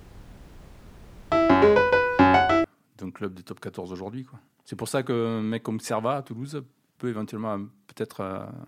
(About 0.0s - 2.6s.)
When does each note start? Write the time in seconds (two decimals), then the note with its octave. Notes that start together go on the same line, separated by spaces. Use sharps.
1.32 E4
1.50 F#2
1.62 G#3
1.76 B4
1.92 B4
2.19 F#2
2.34 F#5
2.49 E4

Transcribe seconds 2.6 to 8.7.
d'un club de top 14 aujourd'hui. C'est pour ça qu'un mec comme Serva à Toulouse peut éventuellement euh, peut-être euh,